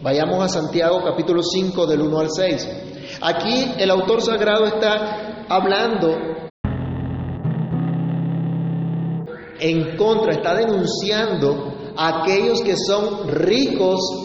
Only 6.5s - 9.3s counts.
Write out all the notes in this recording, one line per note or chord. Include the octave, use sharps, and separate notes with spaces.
A1 F2 C3 G#3
C3 D#3 E3 A3
C3 E3 B3 C#4